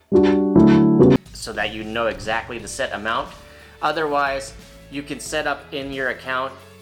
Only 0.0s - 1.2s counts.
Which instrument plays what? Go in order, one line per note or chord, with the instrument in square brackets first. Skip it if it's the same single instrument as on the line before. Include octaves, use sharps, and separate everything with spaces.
[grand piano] G3 D4 F#4
D3 F#3 A3 E4
C#3 G3 B3 F#4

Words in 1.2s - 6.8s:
so that you know exactly the set amount. Otherwise, you can set up in your account